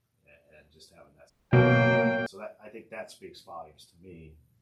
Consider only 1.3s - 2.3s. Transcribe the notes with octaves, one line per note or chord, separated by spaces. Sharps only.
B2 F#3 A#3 G5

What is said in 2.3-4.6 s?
So that I think that speaks volumes to me.